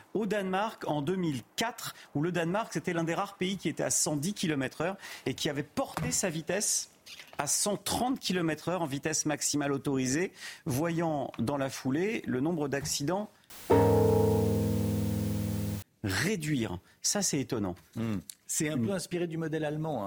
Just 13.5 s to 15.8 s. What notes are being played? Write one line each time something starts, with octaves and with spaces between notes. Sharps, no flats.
E2 G#2 C#4 A4 A#4